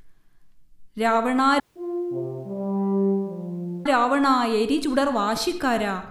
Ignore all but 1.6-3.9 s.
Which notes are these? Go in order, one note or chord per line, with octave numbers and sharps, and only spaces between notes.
F4
C3
G3
F3